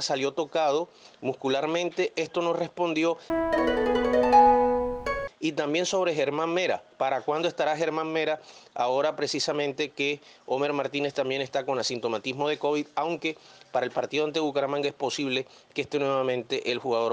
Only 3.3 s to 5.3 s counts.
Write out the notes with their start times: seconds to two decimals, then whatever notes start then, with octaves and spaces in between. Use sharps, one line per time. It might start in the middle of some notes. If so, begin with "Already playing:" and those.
Already playing: E4
3.52 D#5
3.57 B3 C#5
3.67 B4
3.77 A4
3.86 G#4
3.95 B4
4.04 C#5
4.13 D#5
4.23 A5
4.32 G#5
5.06 C#5